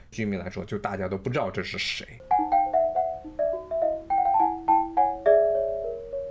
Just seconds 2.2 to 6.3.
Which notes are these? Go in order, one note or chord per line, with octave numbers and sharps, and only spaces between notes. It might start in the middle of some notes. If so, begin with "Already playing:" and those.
Already playing: C5
F#5 G#5
D#4
F5 G5
C5
E5 F#5
C5 E5 F#5
D#4
D5 E5
F#4
E5
E4 D#5 F5
E4 G5
F#5
F5 G5
A5
E4 F#5 G#5
E4 G5 A5
C#5 F#5 G#5
G#4 D5 E5
C#5
A#4
C#5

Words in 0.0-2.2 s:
居民来说，就大家都不知道这是谁